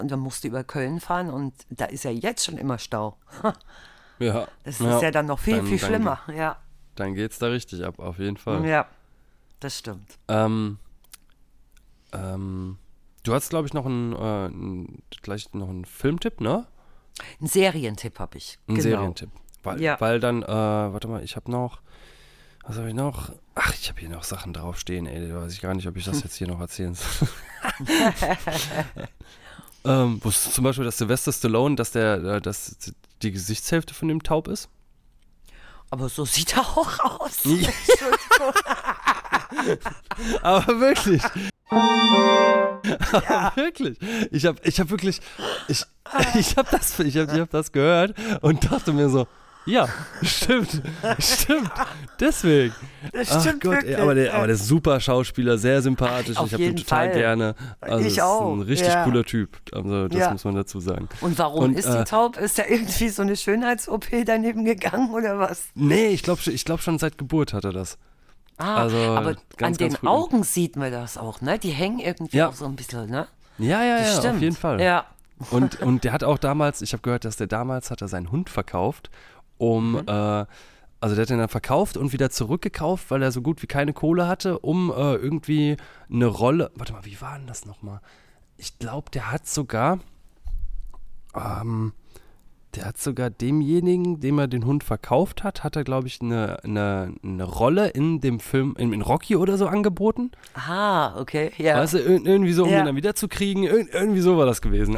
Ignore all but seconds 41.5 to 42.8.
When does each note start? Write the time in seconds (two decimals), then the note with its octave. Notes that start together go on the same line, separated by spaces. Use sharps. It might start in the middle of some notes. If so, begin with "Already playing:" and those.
41.72 A3 A#3 G5 A#5 D6
42.12 G3 C5